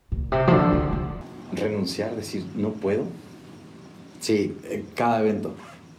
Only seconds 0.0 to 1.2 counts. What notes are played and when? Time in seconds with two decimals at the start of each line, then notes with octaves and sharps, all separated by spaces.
0.12 A#2
0.32 C3
0.48 F3
0.52 D3
0.73 D3
0.92 D3